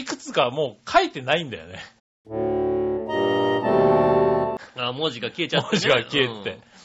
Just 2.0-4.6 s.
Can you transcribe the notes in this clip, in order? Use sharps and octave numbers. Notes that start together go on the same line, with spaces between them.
D2 A2
G2 A#2 D#5 A#5
D#2 B2 G3 A3 C4 A5